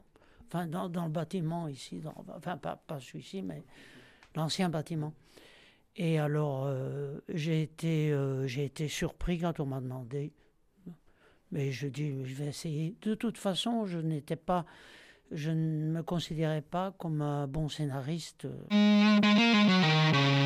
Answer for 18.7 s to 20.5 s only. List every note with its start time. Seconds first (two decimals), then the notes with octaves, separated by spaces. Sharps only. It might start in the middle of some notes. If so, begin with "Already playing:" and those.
Already playing: G#3
19.23 G#3
19.38 A#3
19.53 G#3
19.68 F#3
19.83 D#3
20.13 C#3